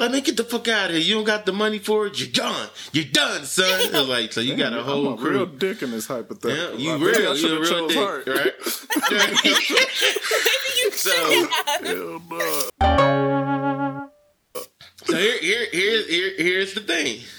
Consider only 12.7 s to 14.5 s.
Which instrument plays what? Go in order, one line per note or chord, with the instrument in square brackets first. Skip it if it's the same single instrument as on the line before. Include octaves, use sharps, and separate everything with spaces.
[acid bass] D#2 [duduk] C#4 [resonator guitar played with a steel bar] D5 G5
[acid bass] C#3 [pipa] C#5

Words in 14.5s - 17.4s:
so here, here, here, here, here's the thing.